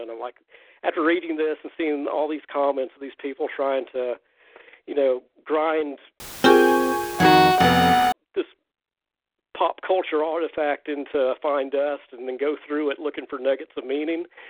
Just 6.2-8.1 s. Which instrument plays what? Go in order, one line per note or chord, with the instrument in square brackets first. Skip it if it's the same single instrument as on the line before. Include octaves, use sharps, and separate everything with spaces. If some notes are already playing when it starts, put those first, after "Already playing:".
[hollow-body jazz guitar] C4 G4 [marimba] F4 G#4 A#4 [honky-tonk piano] G#5 C#6 G6
[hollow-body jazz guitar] F2 D#3 D#4 [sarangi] F#4 [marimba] G#6
[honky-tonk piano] F1 B3 [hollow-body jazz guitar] F2 [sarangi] F#5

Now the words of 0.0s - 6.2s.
And I'm like, after reading this and seeing all these comments of these people trying to, you know, grind